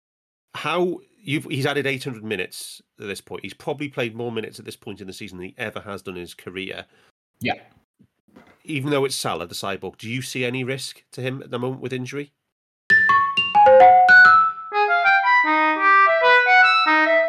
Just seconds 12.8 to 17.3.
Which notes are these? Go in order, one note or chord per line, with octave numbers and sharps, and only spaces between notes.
A6
C#6
F7
G#5
C5
F#5
F#6
E6
G#4
F5
G5
B5
D#4
G4
E5
B4
F#5
E6
D#4
E5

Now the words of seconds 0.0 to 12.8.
how you've he's added 800 minutes at this point. He's probably played more minutes at this point in the season than he ever has done in his career. Yeah. Even though it's Salah, the cyborg, do you see any risk to him at the moment with injury?